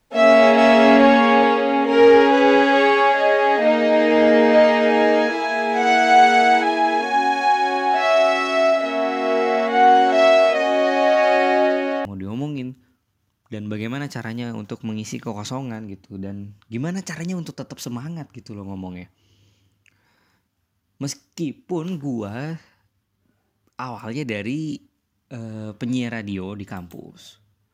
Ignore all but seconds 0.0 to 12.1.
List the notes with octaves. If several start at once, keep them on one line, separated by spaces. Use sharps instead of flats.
A#3 C#4 G#4 E5
E5
C#5
C#4 G#4 A#4
B4
C#5
D#5
A#3 D#4 G#4
D#5
G#5
A#3 E4 G#4
F#5
G#5
C#4 F#4
E5
A#3 C#4 F#4 E5
F#5
E5
C#4 F#4 D#5